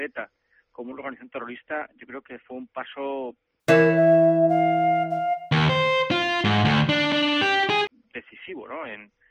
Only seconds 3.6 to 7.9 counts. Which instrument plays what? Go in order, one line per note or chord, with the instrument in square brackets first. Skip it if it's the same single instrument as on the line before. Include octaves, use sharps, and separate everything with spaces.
[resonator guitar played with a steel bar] E3 E4 C#5 [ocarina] A#4
[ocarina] E5
F5
F5
[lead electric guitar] D#2
C5
F4
G#2
D2
D4
D4
G4
G#4